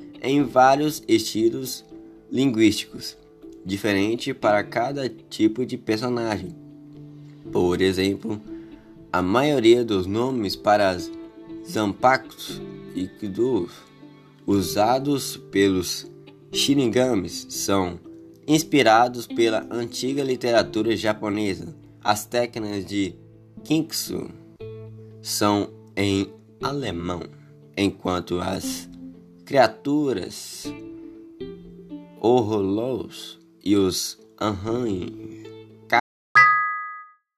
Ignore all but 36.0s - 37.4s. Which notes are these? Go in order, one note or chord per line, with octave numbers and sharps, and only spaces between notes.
D#6 G#6 B6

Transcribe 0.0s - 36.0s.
em vários estilos linguísticos, diferente para cada tipo de personagem. Por exemplo, a maioria dos nomes para as Zanpakutos e Kidus usados pelos Shinigamis são inspirados pela antiga literatura japonesa. As técnicas de Kinksu são em alemão, enquanto as criaturas Horrorlos e os Anhankas